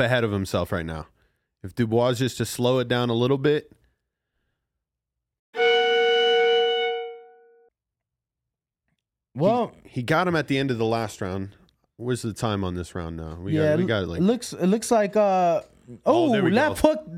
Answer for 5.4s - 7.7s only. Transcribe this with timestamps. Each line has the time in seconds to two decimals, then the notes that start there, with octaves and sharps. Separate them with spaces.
5.56 A#4 F#5